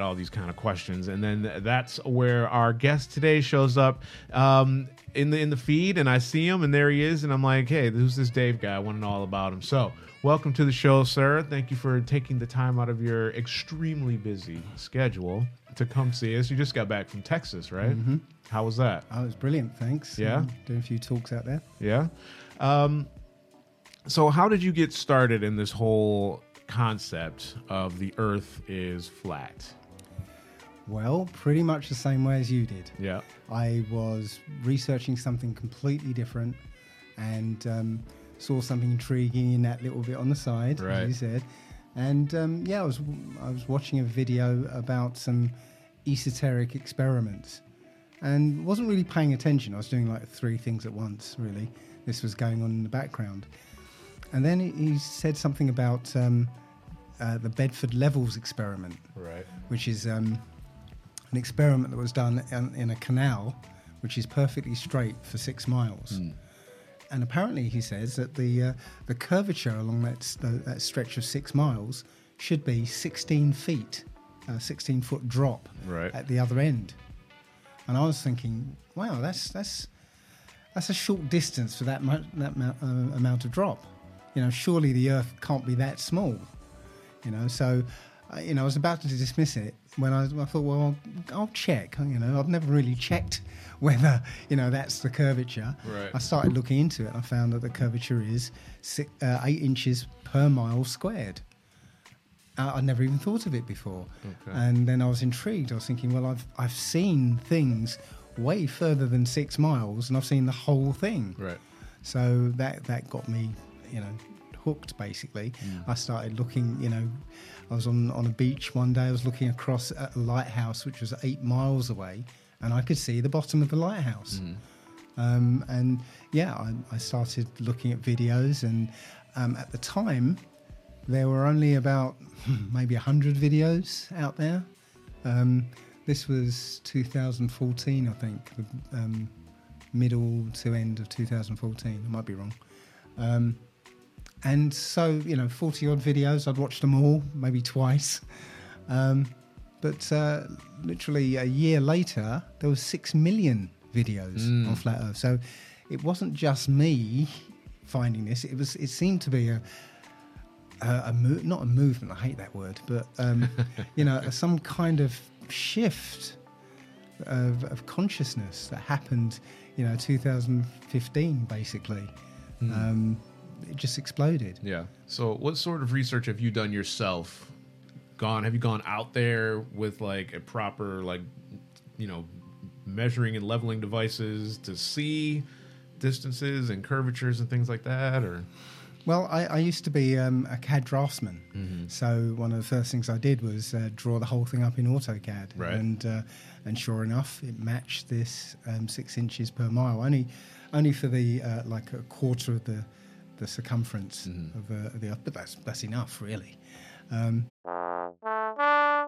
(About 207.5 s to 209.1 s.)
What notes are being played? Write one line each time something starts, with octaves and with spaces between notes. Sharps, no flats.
F2
A3
D4